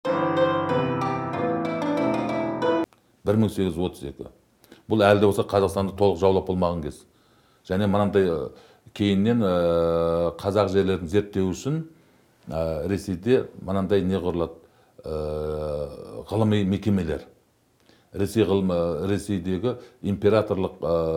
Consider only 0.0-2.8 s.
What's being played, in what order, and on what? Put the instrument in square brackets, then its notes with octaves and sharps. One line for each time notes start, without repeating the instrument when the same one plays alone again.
[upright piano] G1 G2 E3 [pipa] C5
[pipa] C5
[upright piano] F2 C3 E3 B3 [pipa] B4
[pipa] G4
[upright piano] A1 A2 E3 B3 [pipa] F4
[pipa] E4
D4
[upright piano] E1 E2 D3 A3 C4 [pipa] E4
[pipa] F4
E4
[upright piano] A2 F3 A3 E4 [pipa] B4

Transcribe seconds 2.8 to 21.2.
бір мың сегіз жүз отыз екі. Бұл әлі де болса қазақстанды толық жаулап болмаған кез. Және мынандай кейіннен қазақ жерлерін зерттеу үшін ресейде мынандай не құрылады ғылыми мекемелер ресей ғылым э, ресейдегі императорлық э,